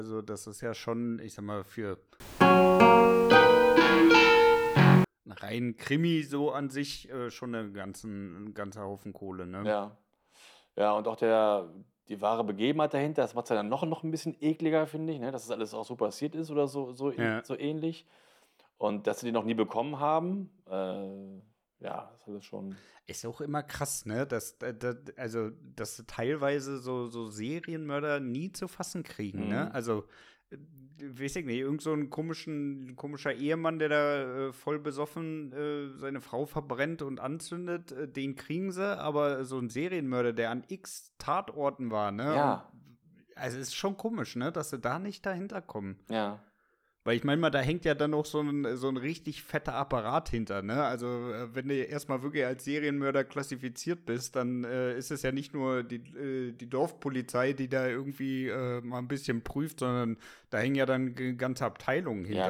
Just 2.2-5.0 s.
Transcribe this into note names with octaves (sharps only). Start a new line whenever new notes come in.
F#3 C#4
A#3
D#4 B4 G5
E4 A#4
A#4 A5
C#3 F#3